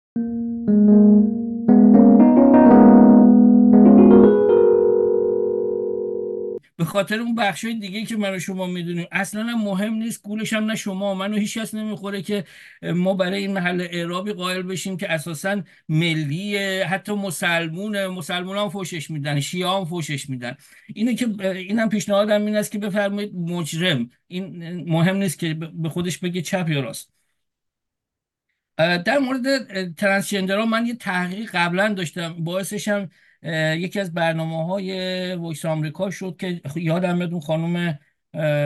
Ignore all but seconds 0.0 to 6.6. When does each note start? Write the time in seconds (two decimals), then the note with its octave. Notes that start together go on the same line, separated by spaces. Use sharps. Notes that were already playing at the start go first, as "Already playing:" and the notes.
0.16 A#3
0.68 G#3
0.88 G#3
0.92 A#3
1.68 G#3 B3
1.94 A#3 C#4
2.20 B3 D#4
2.36 C#4 F4
2.54 B3 D#4
2.66 A#3
2.71 G#3 B3
3.73 G#3 B3
3.85 C#4 F4
3.98 D#4 F#4
4.11 F#4 A#4
4.23 G#4 B4
4.49 F#4 A#4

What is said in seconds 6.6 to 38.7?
به خاطر اون بخش های دیگه که من و شما می‌دونیم. اصلا مهم نیست گولش هم نه شما منو هیچ کس نمی‌خوره که ما برای این محل اعرابی قائل بشیم که اساسا ملیه حتی مسلمون مسلمون هم فوشش میدن شیعه هم فوشش میدن. اینه که اینم پیشنهادم این است که بفرمایید مجرم. این مهم نیست که به خودش بگه چپ یا راست. در مورد ترانسجندرها من یه تحقیق قبلا داشتم. باعثش هم یکی از برنامه های ویس آمریکا شد که یادم میاد اون خانم